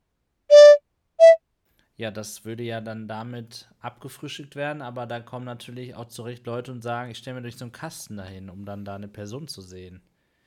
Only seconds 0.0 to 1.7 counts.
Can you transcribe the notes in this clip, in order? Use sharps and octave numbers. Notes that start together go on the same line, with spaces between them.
D5
E5